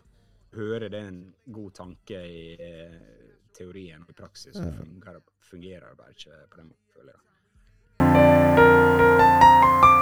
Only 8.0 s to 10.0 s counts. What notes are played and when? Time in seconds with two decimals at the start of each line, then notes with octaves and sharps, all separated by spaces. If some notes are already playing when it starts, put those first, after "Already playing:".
Already playing: F2 D3 F3
8.15 D5
8.57 A#4
8.99 A#4
9.19 A5
9.41 A#5
9.62 C6
9.83 D6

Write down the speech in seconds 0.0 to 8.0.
sånn Høre det er en god tanke i eh, teorien og i praksis, så fungerer, fungerer det bare ikke på den måten, føler jeg.